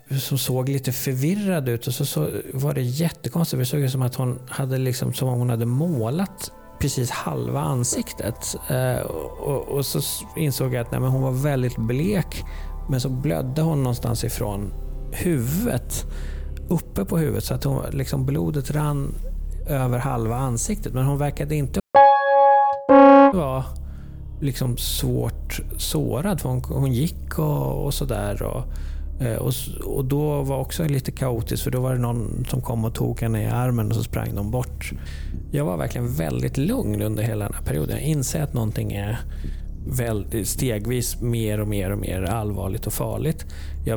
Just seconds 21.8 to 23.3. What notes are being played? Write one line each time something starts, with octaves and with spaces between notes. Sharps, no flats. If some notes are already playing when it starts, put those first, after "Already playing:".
C#5 G#5
C#4 C5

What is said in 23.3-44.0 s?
vara liksom svårt sårad, för hon, hon gick och, och sådär. Och, eh, och, och då var också lite kaotiskt, för då var det någon som kom och tog henne i armen och så sprang de bort. Jag var verkligen väldigt lugn under hela den här perioden. Jag inser att någonting är väldigt, stegvis mer och mer och mer allvarligt och farligt. Jag